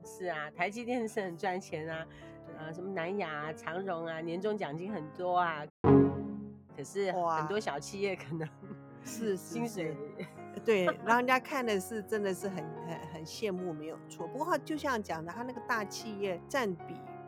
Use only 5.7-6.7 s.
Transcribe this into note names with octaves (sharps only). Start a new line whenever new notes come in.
F#2 C#3 G#3